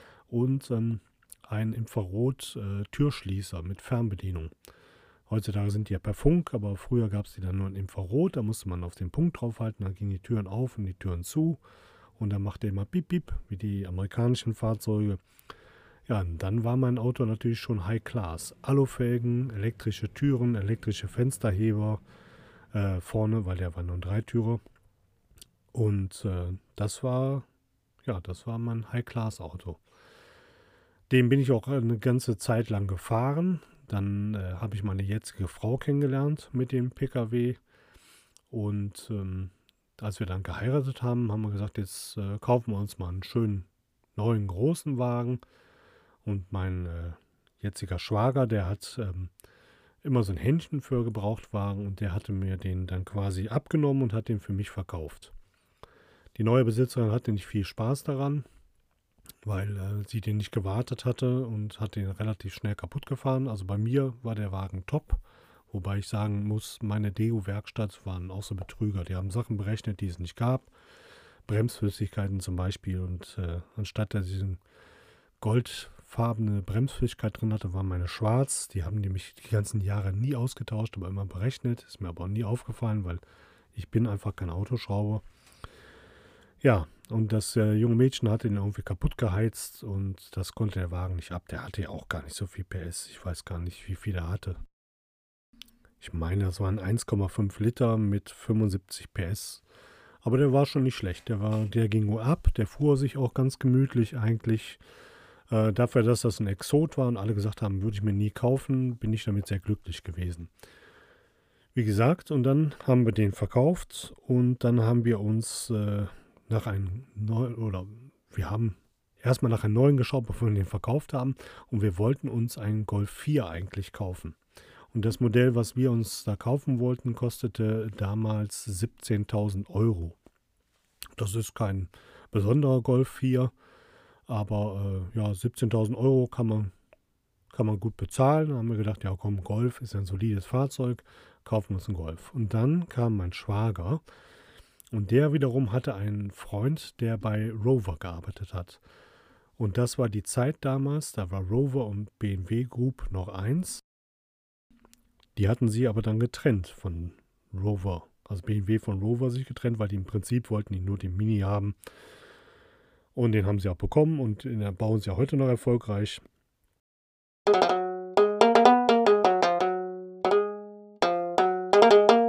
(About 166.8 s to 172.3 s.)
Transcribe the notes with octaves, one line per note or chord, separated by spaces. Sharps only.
G#3
F#3
F3
F#3
G#3
A#3
A#3
B3
A#3
G#3
F#3
F3
F#3
F#3
G#3
F3
F#3
G#3
A#3
G#3
A#3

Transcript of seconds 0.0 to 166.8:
und ähm, ein Infrarot-Türschließer äh, mit Fernbedienung. Heutzutage sind die ja per Funk, aber früher gab es die dann nur in Infrarot. Da musste man auf den Punkt draufhalten, dann gingen die Türen auf und die Türen zu. Und dann machte er immer Bip Bip, wie die amerikanischen Fahrzeuge. Ja, und dann war mein Auto natürlich schon High Class. Alufelgen, elektrische Türen, elektrische Fensterheber äh, vorne, weil der war nur ein Dreitürer. Und äh, das war, ja, das war mein High-Class-Auto. Den bin ich auch eine ganze Zeit lang gefahren. Dann äh, habe ich meine jetzige Frau kennengelernt mit dem PKW. Und ähm, als wir dann geheiratet haben, haben wir gesagt, jetzt äh, kaufen wir uns mal einen schönen neuen großen Wagen. Und mein äh, jetziger Schwager, der hat ähm, immer so ein Händchen für Gebrauchtwagen und der hatte mir den dann quasi abgenommen und hat den für mich verkauft. Die neue Besitzerin hatte nicht viel Spaß daran, weil äh, sie den nicht gewartet hatte und hat den relativ schnell kaputt gefahren. Also bei mir war der Wagen top. Wobei ich sagen muss, meine Deo-Werkstatt waren auch so Betrüger. Die haben Sachen berechnet, die es nicht gab. Bremsflüssigkeiten zum Beispiel. Und äh, anstatt diesen goldfarbene Bremsflüssigkeit drin hatte, war meine schwarz. Die haben nämlich die ganzen Jahre nie ausgetauscht, aber immer berechnet. Ist mir aber auch nie aufgefallen, weil ich bin einfach kein Autoschrauber. Ja, und das äh, junge Mädchen hatte ihn irgendwie kaputt geheizt und das konnte der Wagen nicht ab. Der hatte ja auch gar nicht so viel PS. Ich weiß gar nicht, wie viel er hatte. Ich meine, das waren 1,5 Liter mit 75 PS. Aber der war schon nicht schlecht. Der, war, der ging nur ab. Der fuhr sich auch ganz gemütlich eigentlich. Äh, dafür, dass das ein Exot war und alle gesagt haben, würde ich mir nie kaufen, bin ich damit sehr glücklich gewesen. Wie gesagt, und dann haben wir den verkauft und dann haben wir uns äh, nach einem neuen, oder wir haben erstmal nach einem neuen geschaut, bevor wir den verkauft haben. Und wir wollten uns einen Golf 4 eigentlich kaufen. Und das Modell, was wir uns da kaufen wollten, kostete damals 17.000 Euro. Das ist kein besonderer Golf 4. Aber äh, ja, 17.000 Euro kann man, kann man gut bezahlen. Da haben wir gedacht, ja komm, Golf ist ein solides Fahrzeug, kaufen wir uns einen Golf. Und dann kam mein Schwager und der wiederum hatte einen Freund, der bei Rover gearbeitet hat. Und das war die Zeit damals, da war Rover und BMW Group noch eins. Die hatten sie aber dann getrennt von Rover. Also BMW von Rover sich getrennt, weil die im Prinzip wollten die nur den Mini haben. Und den haben sie auch bekommen und den bauen sie ja heute noch erfolgreich.